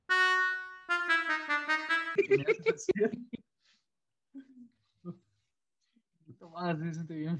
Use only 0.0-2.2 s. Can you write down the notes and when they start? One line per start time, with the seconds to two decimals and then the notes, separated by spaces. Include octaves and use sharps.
0.10 F#4
0.90 F4
1.09 E4
1.29 D#4
1.49 D4
1.69 D#4
1.89 E4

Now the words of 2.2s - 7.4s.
que me haces madre, se siente bien